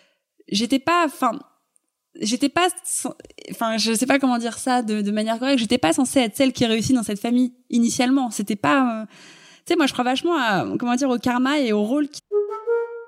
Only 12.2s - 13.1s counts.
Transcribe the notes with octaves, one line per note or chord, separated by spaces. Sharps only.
G#4
A4
A#4